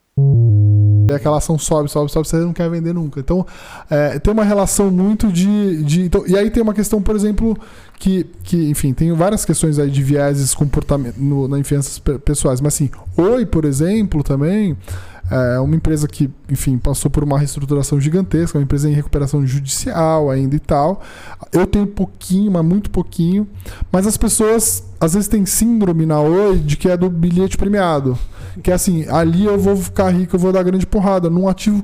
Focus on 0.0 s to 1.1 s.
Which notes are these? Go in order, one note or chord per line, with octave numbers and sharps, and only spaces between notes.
C#3
A#2
G#2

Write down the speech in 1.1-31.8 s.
E aquela ação sobe, sobe, sobe, você não quer vender nunca. Então é, tem uma relação muito de. de então, e aí tem uma questão, por exemplo, que, que enfim, tem várias questões aí de vieses comportamento no, na pe- pessoais. Mas assim, Oi, por exemplo, também. É uma empresa que, enfim, passou por uma reestruturação gigantesca, uma empresa em recuperação judicial ainda e tal. Eu tenho pouquinho, mas muito pouquinho. Mas as pessoas às vezes têm síndrome na Oi de que é do bilhete premiado. Que é assim, ali eu vou ficar rico, eu vou dar grande porrada, num ativo